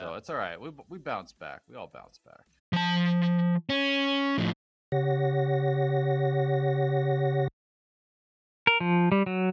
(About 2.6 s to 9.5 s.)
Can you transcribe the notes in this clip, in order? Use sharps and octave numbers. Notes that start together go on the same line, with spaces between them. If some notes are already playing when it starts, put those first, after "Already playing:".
F3 A5
C#4
A2 F3
C#3 G4 C#5 F#5 A#6
A#4
F3
G3
F#3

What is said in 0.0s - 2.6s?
So it's all right. We we bounced back. We all bounce back.